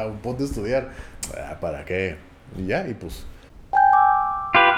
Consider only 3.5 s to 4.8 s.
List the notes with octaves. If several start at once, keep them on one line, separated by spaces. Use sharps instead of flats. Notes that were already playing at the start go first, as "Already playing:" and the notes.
G5 G#5 G6
D6 E6
F4 G4 B4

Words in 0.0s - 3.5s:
A un punto de estudiar. Ah, ¿Para qué? Y ya, y pues,